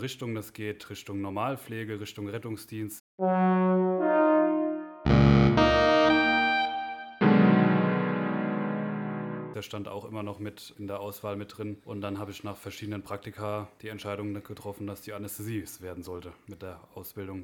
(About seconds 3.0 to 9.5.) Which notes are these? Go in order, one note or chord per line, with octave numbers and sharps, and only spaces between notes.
F#3
D#4 F4
C#2 A#2
A#3 D#4
G5
B2 D3 D#3 F#3 G#3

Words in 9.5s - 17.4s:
der stand auch immer noch mit in der Auswahl mit drin. Und dann habe ich nach verschiedenen Praktika die Entscheidung getroffen, dass die Anästhesie es werden sollte, mit der Ausbildung